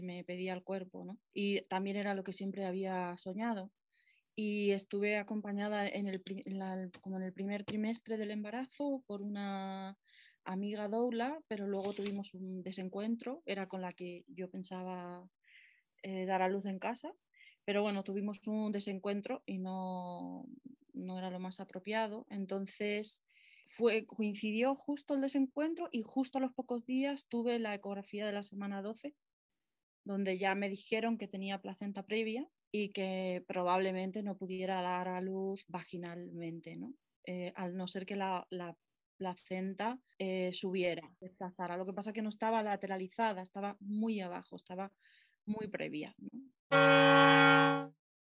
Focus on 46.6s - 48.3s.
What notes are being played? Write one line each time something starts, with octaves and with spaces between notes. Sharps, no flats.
D#3 C#4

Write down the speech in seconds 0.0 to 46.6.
me pedía el cuerpo, ¿no? Y también era lo que siempre había soñado y estuve acompañada en el, como en el primer trimestre del embarazo por una amiga doula, pero luego tuvimos un desencuentro, era con la que yo pensaba eh, dar a luz en casa, pero bueno, tuvimos un desencuentro y no, no era lo más apropiado, entonces fue, coincidió justo el desencuentro y justo a los pocos días tuve la ecografía de la semana 12, donde ya me dijeron que tenía placenta previa y que probablemente no pudiera dar a luz vaginalmente, ¿no? Eh, al no ser que la, placenta eh, subiera, desplazara. Lo que pasa es que no estaba lateralizada, estaba muy abajo, estaba muy previa.